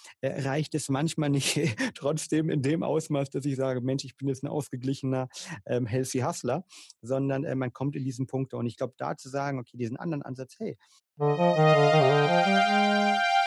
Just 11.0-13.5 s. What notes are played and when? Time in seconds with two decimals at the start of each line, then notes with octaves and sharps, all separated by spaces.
11.20 D3 D#5
11.38 F3
11.55 D#3 F5
11.74 D3
11.92 D#3 G5
12.02 C3
12.10 D3
12.27 F3 F5
12.45 G3
12.63 G#3 G5
12.99 F5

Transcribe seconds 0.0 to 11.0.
äh, reicht es manchmal nicht trotzdem in dem Ausmaß, dass ich sage, Mensch, ich bin jetzt ein ausgeglichener ähm, Healthy Hustler, sondern äh, man kommt in diesen Punkt. Und ich glaube, da zu sagen, okay, diesen anderen Ansatz, hey,